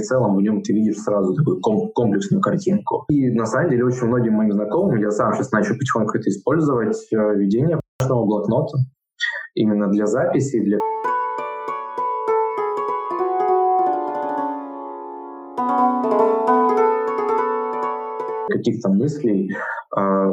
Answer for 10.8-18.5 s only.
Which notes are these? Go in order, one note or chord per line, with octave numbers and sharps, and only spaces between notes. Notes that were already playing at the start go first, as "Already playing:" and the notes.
Already playing: A4 C#5
B4 C#5
D5
C#5
B4
A4
G#4
C#5
B4
F4
F#4
G#4
F#4
F4
D4
F4
F4
D4
C#4
D4
C#4
B3
C#4
B3
A3
G#3
A3
B3
G#4
A4
C#5
G#4
A4
B4
D5
C#5
B4
A4